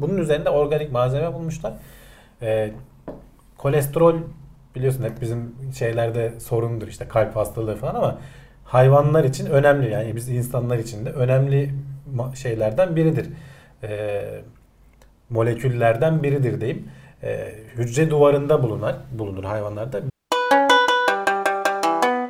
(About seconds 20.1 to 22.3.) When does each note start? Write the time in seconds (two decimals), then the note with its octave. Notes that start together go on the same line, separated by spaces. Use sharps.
20.32 B4
20.51 C#4
20.69 B4
20.88 B4
21.08 G3
21.27 G3
21.46 G3
21.65 G3
21.83 E3
22.02 B3